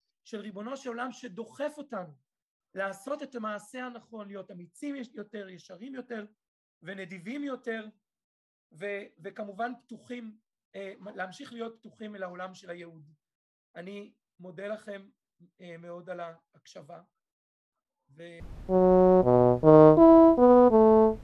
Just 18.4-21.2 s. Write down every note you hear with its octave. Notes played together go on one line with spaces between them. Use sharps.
F#3
B2
D#3
E4
B3
A3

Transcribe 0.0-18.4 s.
של ריבונו של עולם שדוחף אותנו לעשות את המעשה הנכון, להיות אמיצים יותר, ישרים יותר ונדיבים יותר, ו- וכמובן פתוחים, אה, להמשיך להיות פתוחים אל העולם של הייעוד. אני מודה לכם אה, מאוד על ההקשבה,